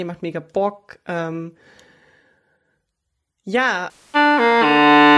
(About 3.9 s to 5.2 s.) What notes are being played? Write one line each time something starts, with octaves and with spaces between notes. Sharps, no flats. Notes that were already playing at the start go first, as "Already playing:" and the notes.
D4
A#3
D3